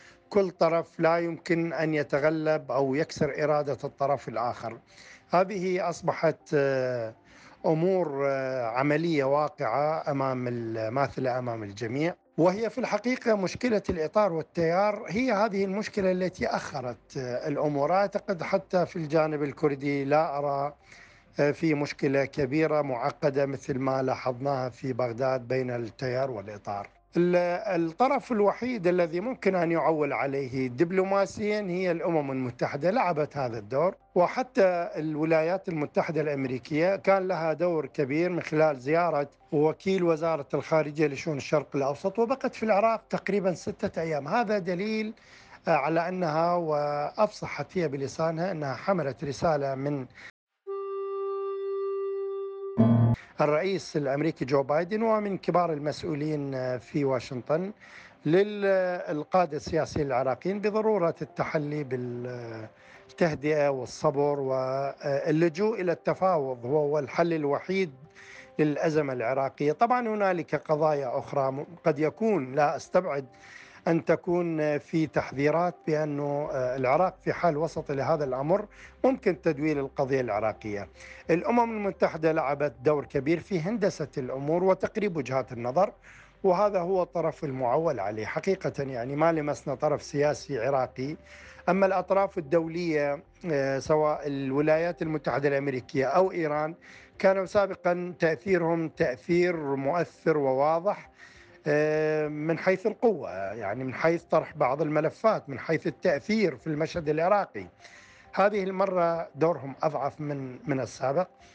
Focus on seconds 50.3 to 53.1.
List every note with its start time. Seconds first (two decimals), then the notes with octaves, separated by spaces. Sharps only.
50.67 G4
52.77 D#2 A#2 E5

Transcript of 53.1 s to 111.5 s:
الرئيس الأمريكي جو بايدن ومن كبار المسؤولين في واشنطن للقاده السياسيين العراقيين بضرورة التحلي بالتهدئة والصبر واللجوء إلى التفاوض هو الحل الوحيد للأزمة العراقية، طبعا هنالك قضايا أخرى قد يكون لا أستبعد أن تكون في تحذيرات بأنه آه، العراق في حال وسط لهذا الأمر ممكن تدويل القضية العراقية. الأمم المتحدة لعبت دور كبير في هندسة الأمور وتقريب وجهات النظر وهذا هو الطرف المعول عليه. حقيقة يعني ما لمسنا طرف سياسي عراقي. أما الأطراف الدولية آه، سواء الولايات المتحدة الأمريكية أو إيران كانوا سابقا تأثيرهم تأثير مؤثر وواضح. من حيث القوة يعني من حيث طرح بعض الملفات من حيث التأثير في المشهد العراقي. هذه المرة دورهم أضعف من من السابق.